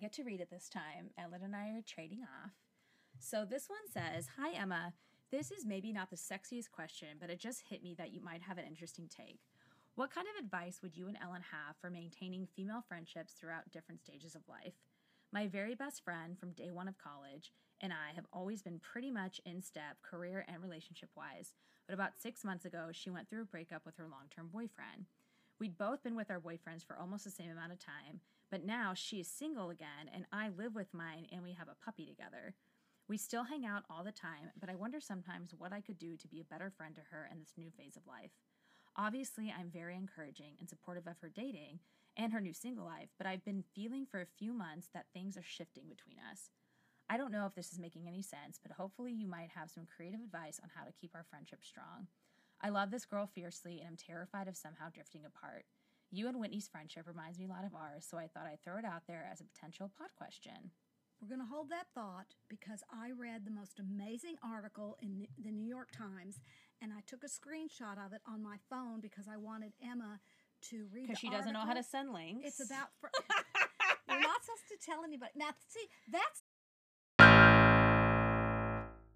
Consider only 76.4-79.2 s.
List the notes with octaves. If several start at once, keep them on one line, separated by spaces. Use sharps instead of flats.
A1 F6 G6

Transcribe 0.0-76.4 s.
get to read it this time. Ellen and I are trading off. So this one says, "Hi Emma. This is maybe not the sexiest question, but it just hit me that you might have an interesting take. What kind of advice would you and Ellen have for maintaining female friendships throughout different stages of life? My very best friend from day one of college and I have always been pretty much in step, career and relationship wise. But about six months ago, she went through a breakup with her long term boyfriend. We'd both been with our boyfriends for almost the same amount of time, but now she is single again, and I live with mine, and we have a puppy together. We still hang out all the time, but I wonder sometimes what I could do to be a better friend to her in this new phase of life. Obviously, I'm very encouraging and supportive of her dating and her new single life, but I've been feeling for a few months that things are shifting between us. I don't know if this is making any sense, but hopefully you might have some creative advice on how to keep our friendship strong. I love this girl fiercely and I'm terrified of somehow drifting apart. You and Whitney's friendship reminds me a lot of ours, so I thought I'd throw it out there as a potential pod question. We're going to hold that thought because I read the most amazing article in the New York Times and I took a screenshot of it on my phone because I wanted Emma to read it. Because she doesn't know how to send links. It's about. Fr- You're not supposed to tell anybody. Now, see, that's